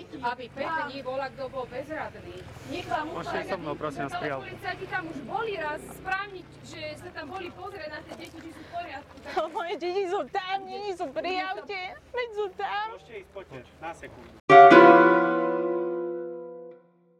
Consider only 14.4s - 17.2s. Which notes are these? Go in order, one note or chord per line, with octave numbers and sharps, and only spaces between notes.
G4 C#5 F5 F#5
F3 B3 E4 F4 B4 C#5